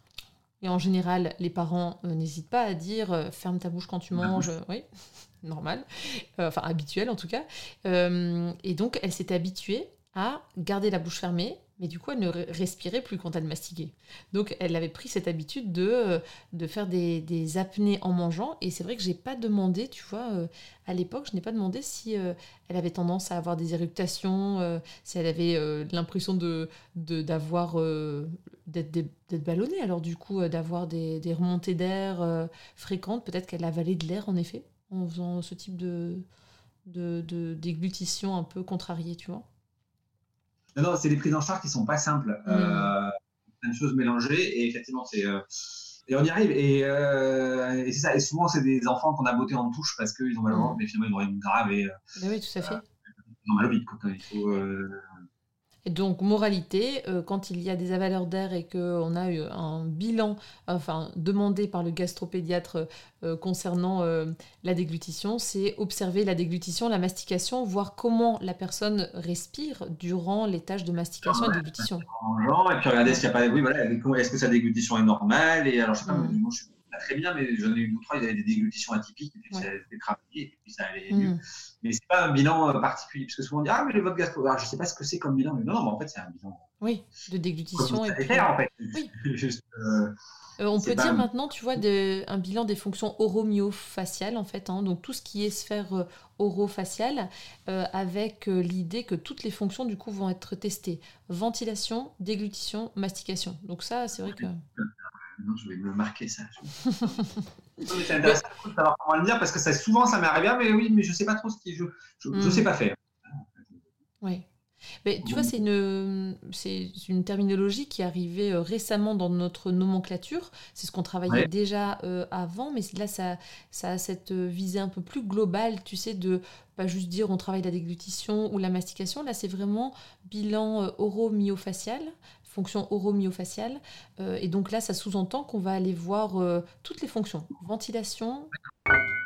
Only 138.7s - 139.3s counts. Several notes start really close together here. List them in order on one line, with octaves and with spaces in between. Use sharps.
C#7 F#6 C7